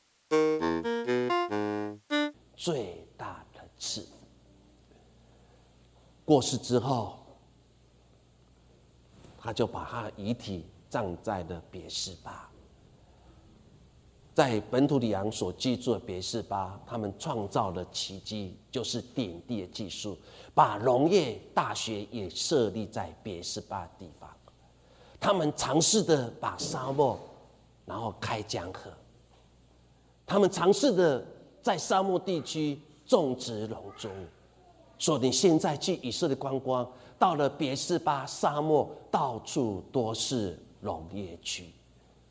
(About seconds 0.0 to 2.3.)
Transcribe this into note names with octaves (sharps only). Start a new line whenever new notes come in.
D#3
E2
A#3
B2
F4
G#2
D4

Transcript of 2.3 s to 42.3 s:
最大的赐福。”过世之后，他就把他的遗体葬在了别是巴。在本土里昂所居住的别是巴，他们创造了奇迹，就是点地的技术，把农业大学也设立在别是巴地方。他们尝试的把沙漠，然后开江河。他们尝试的在沙漠地区种植农作物。说你现在去以色列观光，到了别是巴沙漠，到处都是农业区。